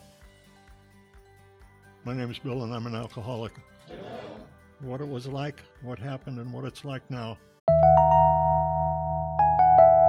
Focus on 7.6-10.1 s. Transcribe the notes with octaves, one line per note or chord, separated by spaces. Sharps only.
D#2 D#3 E5
F#5
A#5
A#5
G#5
F#5
E5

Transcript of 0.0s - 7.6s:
My name is Bill, and I'm an alcoholic. What it was like, what happened, and what it's like now,